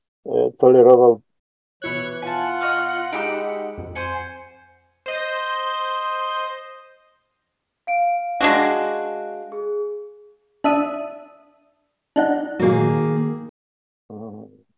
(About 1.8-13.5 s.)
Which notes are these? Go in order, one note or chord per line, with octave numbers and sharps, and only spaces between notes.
B2 E3 E4 C#5 F#6
F4 F#5 G#5 A5
D#5 C#6 F6
G#3 D#4 G4 G5 B5 E6
F2
C5 F#5 G#5 C6
C5 D#5 G6
F5 D7
G#3 D4 F#4
G#4
D4 E5 D#6
D4 D#4 F#5
A#2 D#3 F#3 A#3 G#4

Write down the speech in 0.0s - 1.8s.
e, tolerował